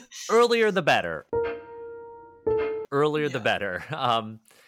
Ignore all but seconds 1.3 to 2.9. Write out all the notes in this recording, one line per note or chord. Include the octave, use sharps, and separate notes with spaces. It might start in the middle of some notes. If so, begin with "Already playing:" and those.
A#4
A4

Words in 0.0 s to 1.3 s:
earlier the better.